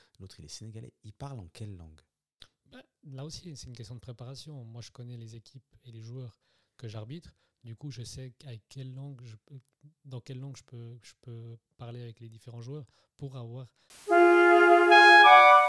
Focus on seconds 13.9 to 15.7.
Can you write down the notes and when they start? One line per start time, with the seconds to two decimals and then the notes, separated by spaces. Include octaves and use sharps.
14.07 F4 G#4
14.91 G#5
15.24 D5 F#5 B5 D6